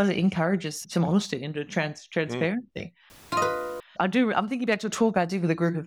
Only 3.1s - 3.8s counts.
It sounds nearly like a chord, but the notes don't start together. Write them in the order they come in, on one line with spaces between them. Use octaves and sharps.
F4 D#5 B4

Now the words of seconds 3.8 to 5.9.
I do. I'm thinking back to a talk I did with a group of